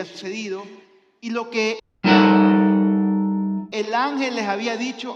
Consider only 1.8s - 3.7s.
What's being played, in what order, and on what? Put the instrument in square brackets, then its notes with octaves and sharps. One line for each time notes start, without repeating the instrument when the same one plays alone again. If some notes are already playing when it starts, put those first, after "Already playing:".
[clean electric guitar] G3 D#4 E4 A4 A#4 F#5